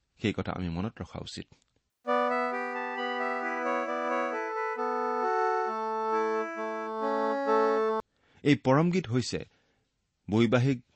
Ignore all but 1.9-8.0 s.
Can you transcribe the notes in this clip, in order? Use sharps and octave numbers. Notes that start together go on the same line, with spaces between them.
B3 D5
E5
G4 G5
A5
B3 B5
E5
E4 B4
C#5
B3 D5
C#5
A4 B4
B4
B3 A4
F#4
A3
E4
A3
C#4
A3 A4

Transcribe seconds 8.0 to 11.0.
এই পৰমগীত হৈছে বৈবাহিক